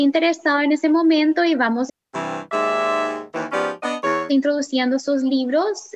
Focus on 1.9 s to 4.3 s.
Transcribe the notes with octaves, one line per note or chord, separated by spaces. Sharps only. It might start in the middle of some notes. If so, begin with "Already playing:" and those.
G2 C3 E3
D#2 G#2 G#3 D5 E5
D#2 E3
G#2 F3 B3 C#4 G4 D5
B3 D4 D#5
E2 C#5